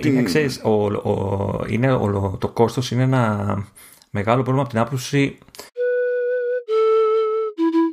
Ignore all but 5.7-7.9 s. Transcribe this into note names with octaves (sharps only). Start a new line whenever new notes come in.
B4
A4
E4
E4